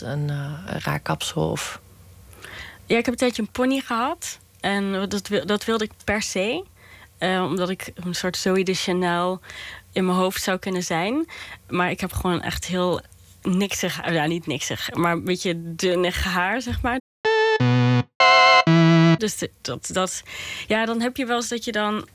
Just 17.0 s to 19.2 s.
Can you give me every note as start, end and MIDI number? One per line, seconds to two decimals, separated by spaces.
17.25 17.56 69
17.60 18.00 47
18.20 18.60 72
18.20 18.60 76
18.20 18.60 78
18.20 18.60 84
18.67 19.14 52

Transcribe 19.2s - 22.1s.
Dus dat, dat, ja, dan heb je wel eens dat je dan...